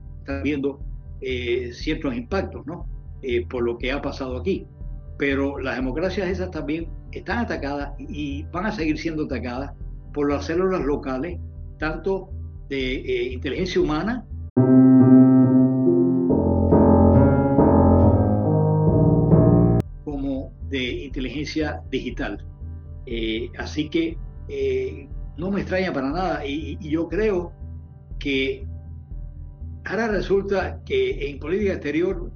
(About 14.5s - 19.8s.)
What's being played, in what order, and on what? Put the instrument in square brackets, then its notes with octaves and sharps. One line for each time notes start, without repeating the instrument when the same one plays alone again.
[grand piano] C3
C3
C3
F3
F1
F1
C#3
F1
G#2
D#3
A#1
A#1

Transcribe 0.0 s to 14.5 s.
están viendo eh, ciertos impactos, ¿no? Eh, por lo que ha pasado aquí. Pero las democracias esas también están atacadas y van a seguir siendo atacadas por las células locales, tanto de eh, inteligencia humana